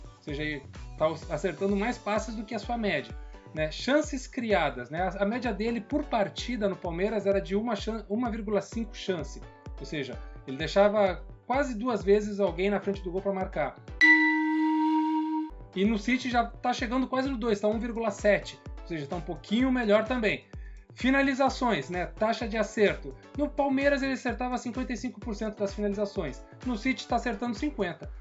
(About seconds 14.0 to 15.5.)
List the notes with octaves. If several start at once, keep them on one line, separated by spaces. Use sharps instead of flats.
D#4 B6